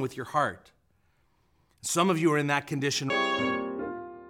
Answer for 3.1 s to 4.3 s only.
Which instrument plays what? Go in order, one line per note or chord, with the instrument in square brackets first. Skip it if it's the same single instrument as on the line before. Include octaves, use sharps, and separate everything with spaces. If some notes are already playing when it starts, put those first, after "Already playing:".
Already playing: [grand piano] G3 C4 E4 G#4 C5 [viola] C#5
[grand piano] A#2 G3 C4
F4